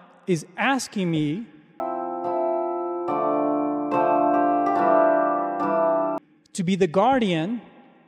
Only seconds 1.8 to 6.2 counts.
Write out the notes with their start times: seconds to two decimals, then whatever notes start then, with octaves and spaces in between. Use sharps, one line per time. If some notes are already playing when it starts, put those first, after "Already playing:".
Already playing: F3 C4 E4 C5
2.24 F3 C4 E4
3.08 D3 F3 A3 D5
3.91 D3 F3 A3 C5
4.34 G4
4.66 G4
4.75 E3 G3 D4 F4
5.60 E3 G3 D4